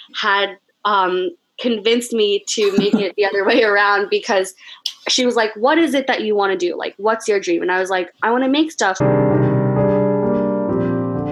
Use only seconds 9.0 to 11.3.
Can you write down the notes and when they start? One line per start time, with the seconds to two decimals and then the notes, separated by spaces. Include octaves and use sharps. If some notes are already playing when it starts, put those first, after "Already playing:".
Already playing: C3 D#3 G3 D4 G#4
9.30 C3 D#3 G3
9.76 G3 D4 G#4
10.22 G3 A#3 D4
10.68 A#2 F3 C4 G4
11.15 D3